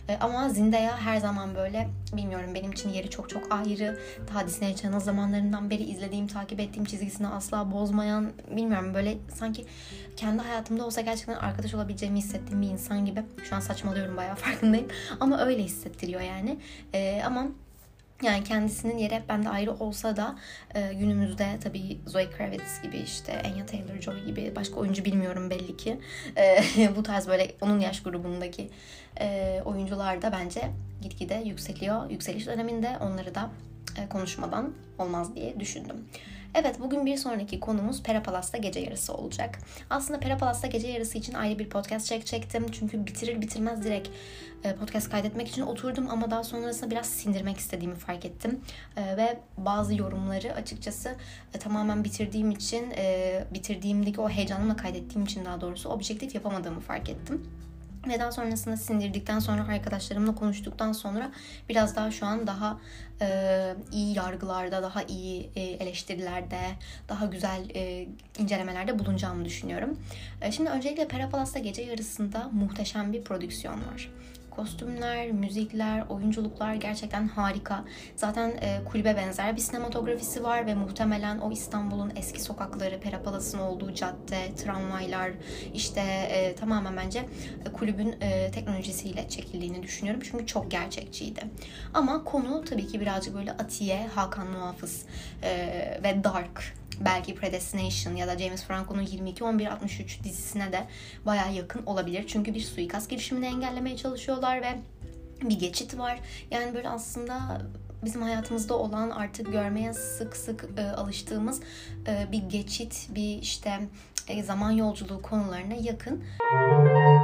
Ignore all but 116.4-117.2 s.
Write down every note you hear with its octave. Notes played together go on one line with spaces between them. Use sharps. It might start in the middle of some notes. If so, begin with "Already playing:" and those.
Already playing: A#4
C3
D3
D3 C5
A#5
D3
A#5